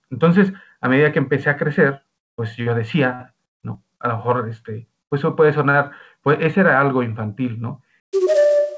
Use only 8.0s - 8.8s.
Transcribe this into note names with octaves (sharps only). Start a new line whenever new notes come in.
G4
F#4
D#5
D5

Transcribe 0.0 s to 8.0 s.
Entonces, a medida que empecé a crecer, pues yo decía, ¿no? A lo mejor, este, pues eso puede sonar, pues ese era algo infantil, ¿no?